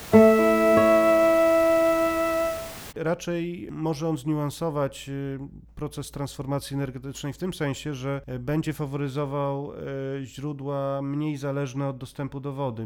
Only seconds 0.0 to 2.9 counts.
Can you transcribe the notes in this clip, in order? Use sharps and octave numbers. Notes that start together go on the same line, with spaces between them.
A3 E5
E4
C#5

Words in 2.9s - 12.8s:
Raczej może on zniuansować e, proces transformacji energetycznej w tym sensie, że e, będzie faworyzował źródła mniej zależne od dostępu do wody.